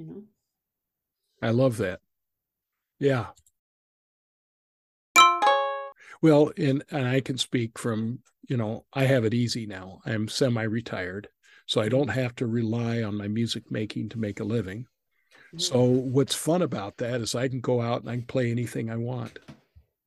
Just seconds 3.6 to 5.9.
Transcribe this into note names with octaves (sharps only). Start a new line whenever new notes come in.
F4 C6 E6 D7
G#4 C#5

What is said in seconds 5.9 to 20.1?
Well, and and I can speak from, you know, I have it easy now. I'm semi-retired, so I don't have to rely on my music making to make a living. Mhm. So what's fun about that is I can go out and I can play anything I want.